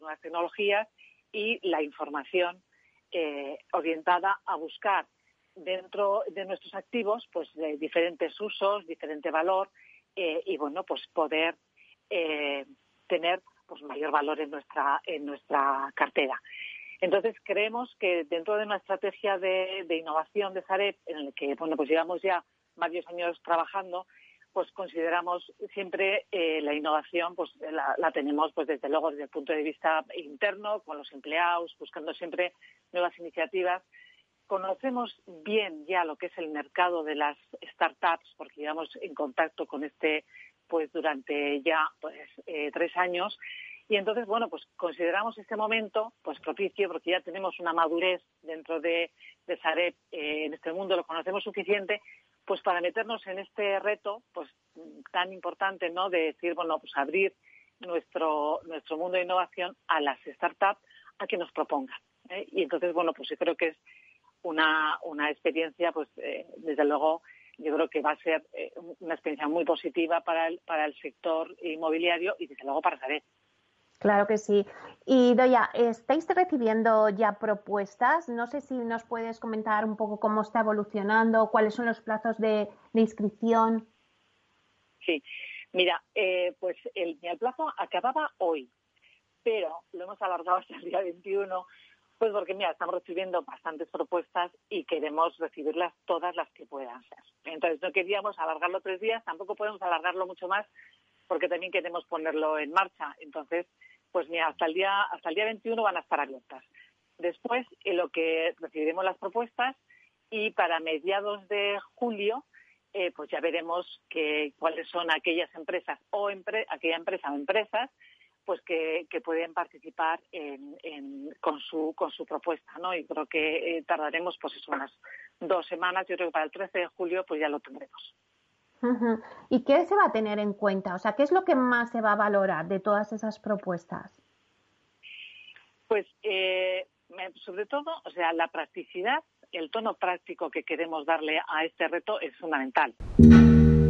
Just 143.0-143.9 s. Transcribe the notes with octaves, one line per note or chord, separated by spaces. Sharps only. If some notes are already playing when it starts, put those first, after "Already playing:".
D#2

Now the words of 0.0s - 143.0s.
nuevas tecnologías y la información eh, orientada a buscar dentro de nuestros activos, pues de diferentes usos, diferente valor eh, y bueno, pues poder eh, tener pues mayor valor en nuestra en nuestra cartera. Entonces creemos que dentro de una estrategia de, de innovación de Sareb, en el que bueno pues llevamos ya varios años trabajando, pues consideramos siempre eh, la innovación pues la, la, tenemos pues desde luego desde el punto de vista interno con los empleados buscando siempre nuevas iniciativas conocemos bien ya lo que es el mercado de las startups, porque llevamos en contacto con este pues durante ya pues eh, tres años y entonces bueno pues consideramos este momento pues propicio porque ya tenemos una madurez dentro de, de Sareb eh, en este mundo lo conocemos suficiente pues para meternos en este reto pues tan importante no de decir bueno pues abrir nuestro nuestro mundo de innovación a las startups a que nos propongan ¿eh? y entonces bueno pues yo creo que es una, una experiencia, pues eh, desde luego yo creo que va a ser eh, una experiencia muy positiva para el, para el sector inmobiliario y desde luego para Sareb. Claro que sí. Y Doya, ¿estáis recibiendo ya propuestas? No sé si nos puedes comentar un poco cómo está evolucionando, cuáles son los plazos de, de inscripción. Sí, mira, eh, pues el, el plazo acababa hoy, pero lo hemos alargado hasta el día 21 pues porque, mira, estamos recibiendo bastantes propuestas y queremos recibirlas todas las que puedan ser. Entonces, no queríamos alargarlo tres días, tampoco podemos alargarlo mucho más porque también queremos ponerlo en marcha. Entonces, pues mira, hasta el día, hasta el día 21 van a estar abiertas. Después, en lo que recibiremos las propuestas y para mediados de julio, eh, pues ya veremos que, cuáles son aquellas empresas o empre aquella empresa o empresas pues que, que pueden participar en, en, con su con su propuesta, ¿no? Y creo que eh, tardaremos pues eso, unas dos semanas. Yo creo que para el 13 de julio pues ya lo tendremos. ¿Y qué se va a tener en cuenta? O sea, ¿qué es lo que más se va a valorar de todas esas propuestas? Pues eh, sobre todo, o sea, la practicidad el tono práctico que queremos darle a este reto es fundamental.